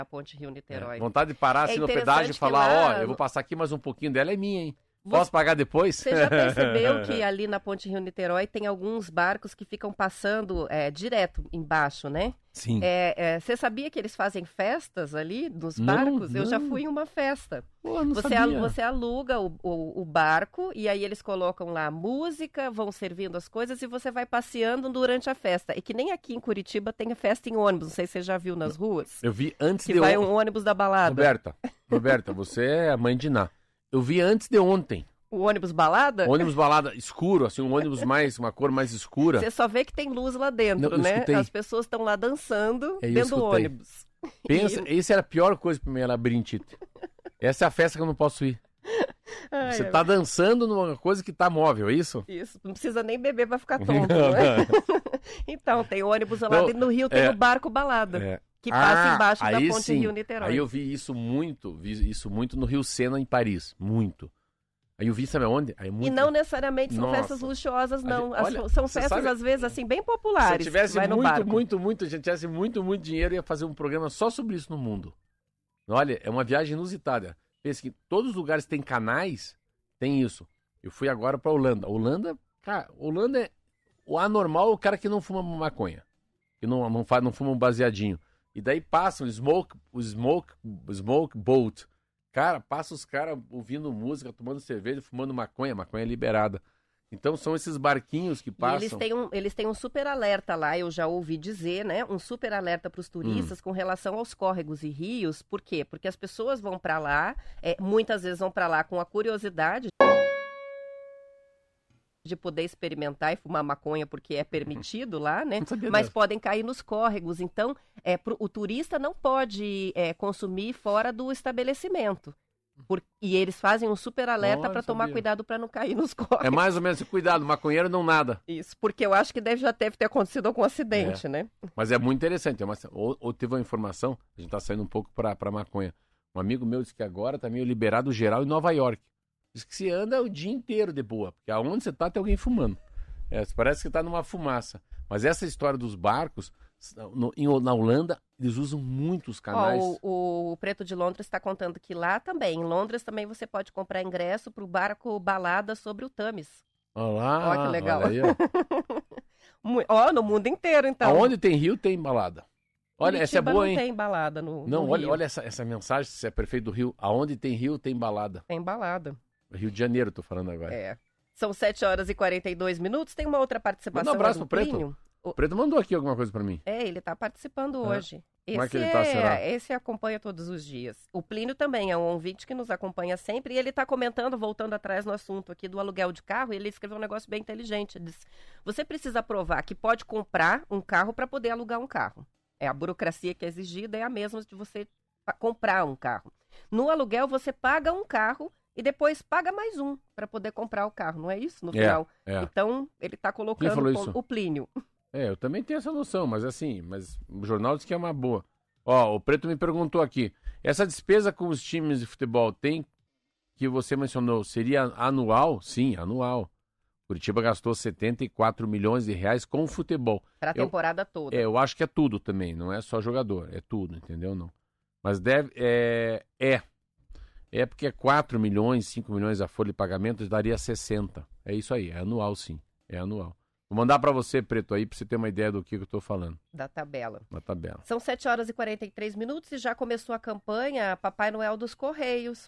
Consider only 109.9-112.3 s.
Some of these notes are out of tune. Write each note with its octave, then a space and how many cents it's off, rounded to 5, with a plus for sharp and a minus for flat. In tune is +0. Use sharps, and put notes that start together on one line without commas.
C#5 +5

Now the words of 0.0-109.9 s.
A ponte Rio-Niterói. É. Vontade de parar assim no pedágio e falar, ó, oh, eu vou passar aqui, mas um pouquinho dela é minha, hein? Posso pagar depois? Você já percebeu que ali na Ponte Rio Niterói tem alguns barcos que ficam passando é, direto embaixo, né? Sim. É, é, você sabia que eles fazem festas ali nos barcos? Não, Eu já fui em uma festa. Pô, não você, sabia. você aluga o, o, o, barco e aí eles colocam lá música, vão servindo as coisas e você vai passeando durante a festa. E que nem aqui em Curitiba tem festa em ônibus. Não sei se você já viu nas ruas. Eu vi antes que de vai um ônibus da balada. Roberta, Roberta, você é a mãe de Ná. Eu vi antes de ontem O ônibus balada? Ônibus balada escuro, assim, um ônibus mais, uma cor mais escura. Você só vê que tem luz lá dentro, Não, né? escutei. As pessoas estão lá dançando É, dentro do ônibus. Pensa, essa era a pior coisa pra mim, era labirintite. Essa é a festa que eu não posso ir. Ai, Você tá dançando numa coisa que tá móvel, é isso? Isso, não precisa nem beber pra ficar tonto, Não, não é? então, tem ônibus lá Não, e no Rio tem é. o barco balada. É. Que passa Ah, embaixo da ponte sim. Rio-Niterói. Aí eu vi isso muito, vi isso muito no Rio Sena, em Paris. Muito. Aí eu vi, sabe aonde? Aí E muito... não necessariamente são Nossa. festas luxuosas, não. gente- As- olha, são você festas, sabe- às vezes, assim, bem Se populares. eu tivesse muito, muito, muito, a gente tivesse muito, muito dinheiro, ia fazer um programa só sobre isso no mundo. Olha, é uma viagem inusitada. Pensa que todos os lugares que tem canais, tem isso. Eu fui agora pra Holanda. Holanda, cara, Holanda é o anormal, é o cara que não fuma maconha. Que não, não, faz, não fuma um baseadinho. E daí passa o smoke, o smoke, smoke boat. Cara, passa os caras ouvindo música, tomando cerveja, fumando maconha, maconha liberada. Então são esses barquinhos que E passam. eles têm, um, eles têm um super alerta lá, eu já ouvi dizer, né? Um super alerta para os Hum. turistas com relação aos córregos e rios. Por quê? Porque as pessoas vão para lá, é, muitas vezes vão para lá com a curiosidade